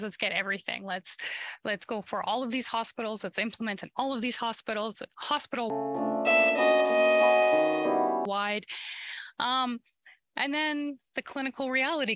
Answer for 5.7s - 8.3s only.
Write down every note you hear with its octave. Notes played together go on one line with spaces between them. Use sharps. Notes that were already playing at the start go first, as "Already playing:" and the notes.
Already playing: C#3 A3
F3 A3 D4
A#3 E5
C#4 F#4 B4 D#5
A#3 D#5
C#4 F#4 B4
D#3
G3 B3 E4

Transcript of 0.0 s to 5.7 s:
let's get everything let's let's go for all of these hospitals let's implement in all of these hospitals hospital